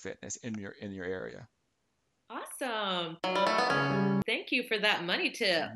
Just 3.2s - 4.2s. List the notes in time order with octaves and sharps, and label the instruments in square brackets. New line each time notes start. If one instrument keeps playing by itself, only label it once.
[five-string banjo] F#3
G3
A3
B3
[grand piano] C#3 [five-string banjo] C#4
[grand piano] G3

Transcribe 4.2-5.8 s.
Thank you for that money tip.